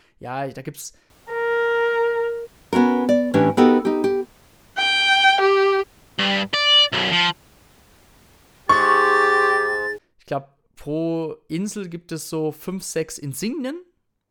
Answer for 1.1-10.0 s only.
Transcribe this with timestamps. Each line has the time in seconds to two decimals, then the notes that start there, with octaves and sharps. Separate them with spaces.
1.33 A#4
2.73 B3 C#4 F#4 A#4
3.09 D5
3.34 A2 E3 C#4 D4 E4 G4
3.57 B3 D#4 F#4 G4 A4 A#4
3.85 D#4 G4
4.04 G4
4.78 G5
5.41 G4
6.19 G2
6.54 D5
6.92 B1 F#2
7.11 F3
8.69 G#2 G4 C#6 A6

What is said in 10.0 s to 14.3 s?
ich glaube, pro Insel gibt es so fünf, sechs Insignien,